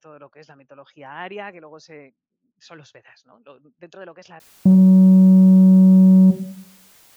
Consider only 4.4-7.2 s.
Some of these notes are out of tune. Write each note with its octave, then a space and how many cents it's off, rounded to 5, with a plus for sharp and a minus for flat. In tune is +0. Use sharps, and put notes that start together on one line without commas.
F#3 +25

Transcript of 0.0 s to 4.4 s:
todo lo que es la mitología aria, que luego se, son los Vedas, ¿no? dentro de lo que es la